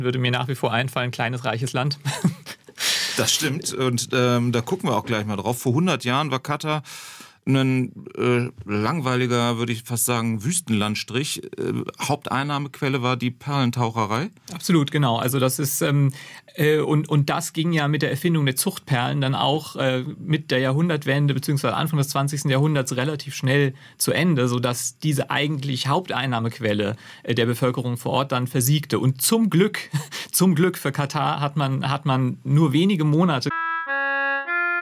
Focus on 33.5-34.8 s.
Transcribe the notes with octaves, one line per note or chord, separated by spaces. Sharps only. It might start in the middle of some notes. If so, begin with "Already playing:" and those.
Already playing: E4
C#4
F4